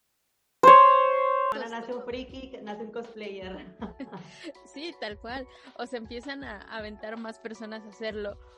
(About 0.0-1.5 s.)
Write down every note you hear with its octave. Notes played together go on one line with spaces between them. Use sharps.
C5 C#5